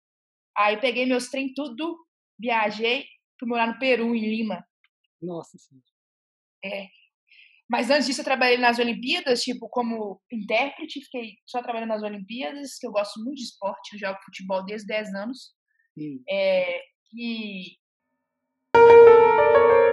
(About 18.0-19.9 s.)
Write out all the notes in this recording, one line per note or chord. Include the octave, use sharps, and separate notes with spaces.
A#4
A#4
A4
D5
C#5
C5